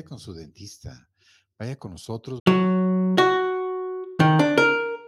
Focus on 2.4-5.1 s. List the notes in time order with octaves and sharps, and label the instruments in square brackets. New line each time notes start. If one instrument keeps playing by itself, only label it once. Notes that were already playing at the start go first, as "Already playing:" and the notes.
[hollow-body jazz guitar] F#3
F#4
D#3
D4
A#4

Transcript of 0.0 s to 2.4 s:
con su dentista vaya con nosotros,